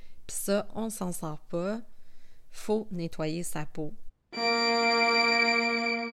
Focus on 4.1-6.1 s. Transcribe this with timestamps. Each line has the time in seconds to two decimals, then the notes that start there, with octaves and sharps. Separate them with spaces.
4.34 A#3 D7